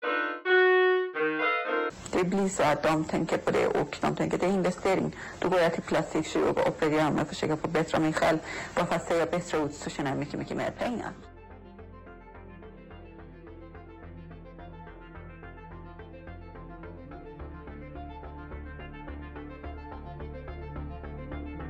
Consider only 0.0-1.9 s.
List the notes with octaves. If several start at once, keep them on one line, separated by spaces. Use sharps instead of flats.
D4 D#4 F4 A4 B4
F#4
D#3
A4 B4 D#5 F5
C#4 D#4 F4 A4 A#4 C5